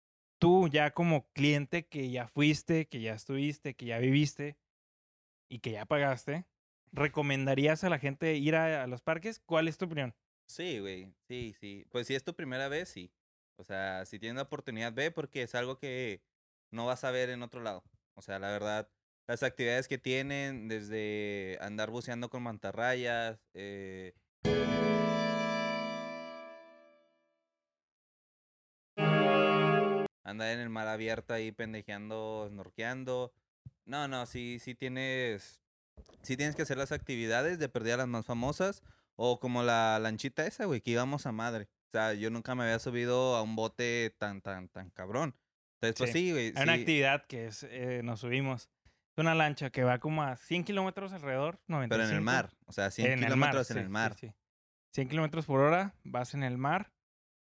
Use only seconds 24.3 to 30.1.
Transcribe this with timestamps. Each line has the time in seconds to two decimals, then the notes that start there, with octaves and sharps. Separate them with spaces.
24.45 E3 A3 B3 E4 G#4 D5
28.98 D#3 G#3 G4 C#5 F5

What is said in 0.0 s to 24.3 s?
tú, ya como cliente que ya fuiste, que ya estuviste, que ya viviste y que ya pagaste, ¿Recomendarías a la gente ir a, a los parques? ¿Cuál es tu opinión? Sí, güey. Sí, sí. Pues si es tu primera vez, sí. O sea, si tienes la oportunidad, ve porque es algo que no vas a ver en otro lado. O sea, la verdad, las actividades que tienen, desde andar buceando con mantarrayas, eh,